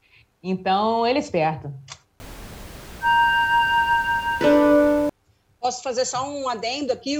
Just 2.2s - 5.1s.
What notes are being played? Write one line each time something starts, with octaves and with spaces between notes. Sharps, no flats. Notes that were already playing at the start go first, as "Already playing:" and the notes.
A#5 G6
D4 A4 B4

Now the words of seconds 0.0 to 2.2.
Então, ele é esperto.